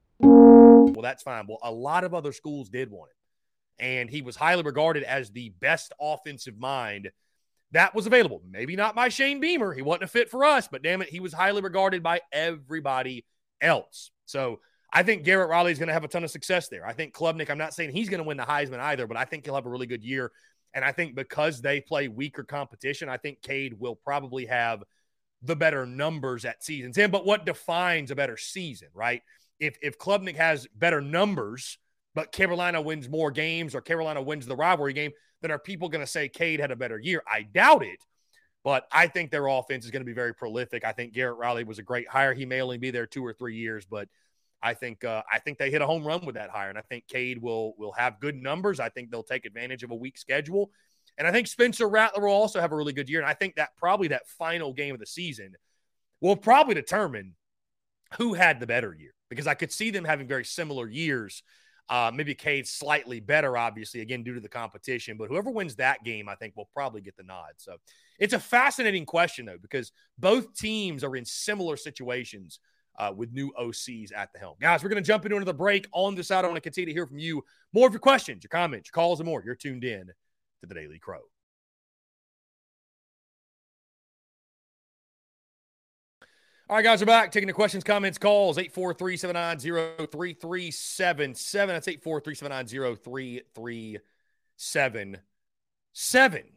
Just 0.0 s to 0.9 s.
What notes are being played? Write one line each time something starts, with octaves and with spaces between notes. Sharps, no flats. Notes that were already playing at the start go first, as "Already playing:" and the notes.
A#3 C#4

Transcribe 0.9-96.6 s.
Well, that's fine. Well, a lot of other schools did want him. And he was highly regarded as the best offensive mind that was available. Maybe not by Shane Beamer. He wasn't a fit for us, but damn it, he was highly regarded by everybody else. So I think Garrett Riley is going to have a ton of success there. I think Klubnik, I'm not saying he's going to win the Heisman either, but I think he'll have a really good year. And I think because they play weaker competition, I think Cade will probably have the better numbers at season's end. But what defines a better season, right? If if Klubnik has better numbers, but Carolina wins more games or Carolina wins the rivalry game, then are people going to say Cade had a better year? I doubt it. But I think their offense is going to be very prolific. I think Garrett Riley was a great hire. He may only be there two or three years, but– I think uh, I think they hit a home run with that hire, and I think Cade will will have good numbers. I think they'll take advantage of a weak schedule, and I think Spencer Rattler will also have a really good year. And I think that probably that final game of the season will probably determine who had the better year because I could see them having very similar years. Uh, maybe Cade slightly better, obviously, again due to the competition. But whoever wins that game, I think will probably get the nod. So it's a fascinating question though because both teams are in similar situations uh, with new OCs at the helm. Guys, we're going to jump into another break. On this side, I want to continue to hear from you. More of your questions, your comments, your calls, and more. You're tuned in to the Daily Crow. All right, guys, we're back taking the questions, comments, calls 843 790 3377. That's 843 790 3377 seven.